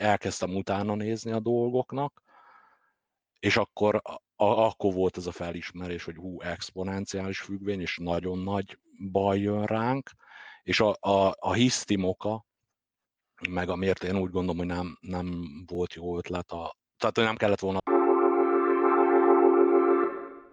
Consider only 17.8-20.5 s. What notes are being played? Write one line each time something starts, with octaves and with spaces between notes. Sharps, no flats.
C#4 F4 G4 A4